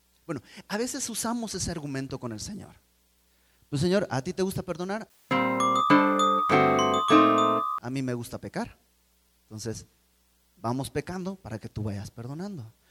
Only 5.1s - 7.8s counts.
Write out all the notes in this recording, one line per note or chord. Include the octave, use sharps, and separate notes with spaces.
A#2 G3 C4
D6
D#6
G3 D4 A4 C5 D#5
D#6
G2 D3 A3 C4 F#4
C6
D#6
A#2 A3 C4 D#4 D6
D#6